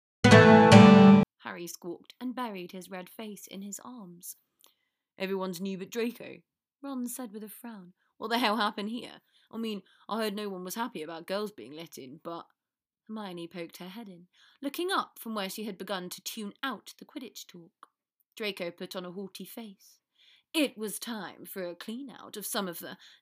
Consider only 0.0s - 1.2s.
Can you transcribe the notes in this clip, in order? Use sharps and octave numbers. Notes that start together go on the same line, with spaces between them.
B3
E3 A3
D3 G3